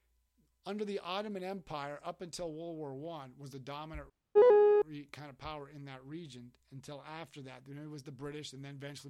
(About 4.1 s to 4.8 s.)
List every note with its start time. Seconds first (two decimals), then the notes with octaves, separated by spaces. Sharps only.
4.35 G#4
4.42 B4
4.50 G#4